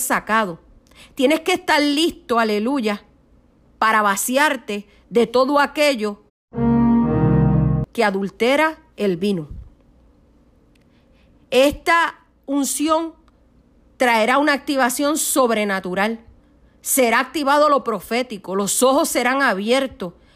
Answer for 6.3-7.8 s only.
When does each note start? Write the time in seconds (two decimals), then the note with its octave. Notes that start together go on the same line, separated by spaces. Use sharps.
6.54 C#2 C#3 A#3
7.07 C2 A#2 D#3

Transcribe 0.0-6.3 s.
sacado. Tienes que estar listo, aleluya, para vaciarte de todo aquello